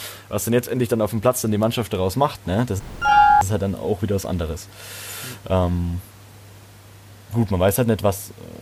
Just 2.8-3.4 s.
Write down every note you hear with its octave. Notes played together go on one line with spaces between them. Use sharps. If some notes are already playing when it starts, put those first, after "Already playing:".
G5 G#5 D6 F6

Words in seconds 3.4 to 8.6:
ist halt dann auch wieder was anderes. Ähm, gut, man weiß halt nicht, was,